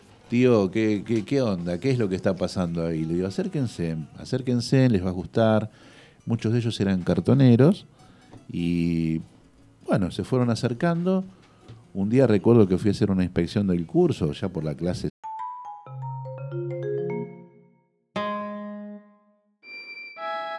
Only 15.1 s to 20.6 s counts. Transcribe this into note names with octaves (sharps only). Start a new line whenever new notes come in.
A5
B5
G#5
C3
A#5
C5
C#3
F4
C5
G#4
F3
A#3
G#3
D7
E5 G#5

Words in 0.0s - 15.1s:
tío, ¿qué, qué, qué onda? ¿Qué es lo que está pasando ahí? Le digo, acérquense, acérquense, les va a gustar. Muchos de ellos eran cartoneros y bueno, se fueron acercando. Un día recuerdo que fui a hacer una inspección del curso, ya por la clase